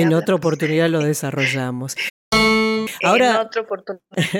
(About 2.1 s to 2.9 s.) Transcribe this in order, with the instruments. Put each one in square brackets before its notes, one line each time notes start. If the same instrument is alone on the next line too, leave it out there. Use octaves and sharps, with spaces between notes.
[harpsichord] A3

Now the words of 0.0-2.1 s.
En otra oportunidad lo desarrollamos.